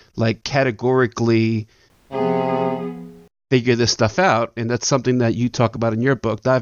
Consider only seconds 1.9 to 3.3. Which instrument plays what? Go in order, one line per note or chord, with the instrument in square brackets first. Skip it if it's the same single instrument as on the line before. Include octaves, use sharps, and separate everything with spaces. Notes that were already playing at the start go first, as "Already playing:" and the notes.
[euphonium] C3 [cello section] F3 B3 G#4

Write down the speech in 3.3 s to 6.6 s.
figure this stuff out, and that's something that you talk about in your book, Dive